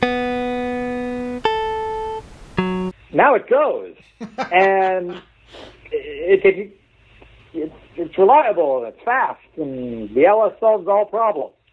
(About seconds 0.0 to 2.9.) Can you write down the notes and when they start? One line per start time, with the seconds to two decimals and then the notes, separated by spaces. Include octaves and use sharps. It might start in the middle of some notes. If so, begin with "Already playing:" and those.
0.03 B3
1.45 A4
2.58 F#3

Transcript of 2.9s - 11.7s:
now it goes, and it, it, it, it's reliable and it's fast, and the LS solves all problems.